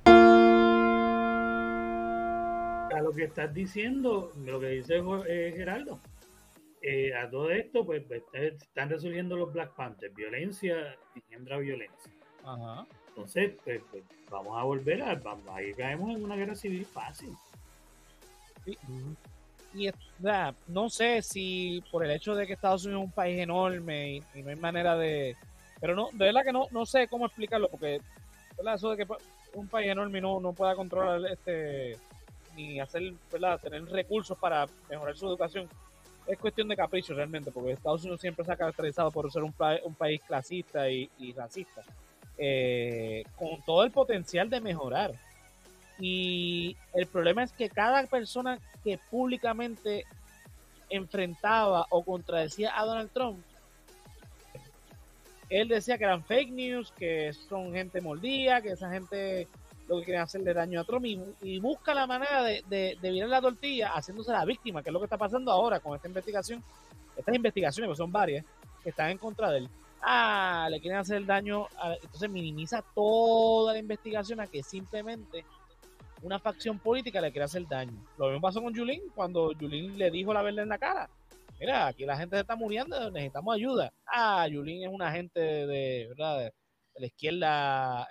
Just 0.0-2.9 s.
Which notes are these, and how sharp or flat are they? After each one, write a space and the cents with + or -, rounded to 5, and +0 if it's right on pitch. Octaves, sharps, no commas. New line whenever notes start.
A#3 -30 F4 -15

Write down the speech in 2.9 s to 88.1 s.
a, lo que, estás diciendo, lo que dice eh, Geraldo, eh, a todo esto, pues, pues están resolviendo los Black Panthers. Violencia engendra violencia. Ajá. Entonces, pues, pues, vamos a volver a. Vamos, ahí caemos en una guerra civil fácil. Y no sé si por el hecho de que Estados Unidos es un país enorme y, no hay manera de. Pero no, de verdad que no, no sé cómo explicarlo, porque ¿verdad? eso de que un país enorme no, no pueda controlar este ni hacer, ¿verdad? tener recursos para mejorar su educación es cuestión de capricho realmente, porque Estados Unidos siempre se ha caracterizado por ser un, un país clasista y, racista, eh, con todo el potencial de mejorar. Y el problema es que cada persona que públicamente enfrentaba o contradecía a Donald Trump, él decía que eran fake news, que son gente moldía, que esa gente lo que quieren hacerle daño a Trump y, busca la manera de, de, virar la tortilla haciéndose la víctima, que es lo que está pasando ahora con esta investigación. Estas investigaciones, pues son varias, que están en contra de él. Ah, le quieren hacer daño, entonces minimiza toda la investigación a que simplemente una facción política le quiere hacer daño. Lo mismo pasó con Yulín cuando Yulín le dijo la verdad en la cara. Mira, aquí la gente se está muriendo, necesitamos ayuda. Ah, Yulín es un agente de, ¿verdad? la izquierda